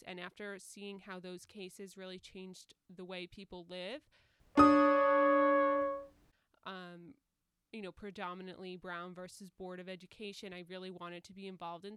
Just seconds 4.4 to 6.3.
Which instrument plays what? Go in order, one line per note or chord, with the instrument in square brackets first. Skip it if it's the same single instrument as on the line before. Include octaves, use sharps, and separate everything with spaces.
[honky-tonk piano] D4 D#6 [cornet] C#5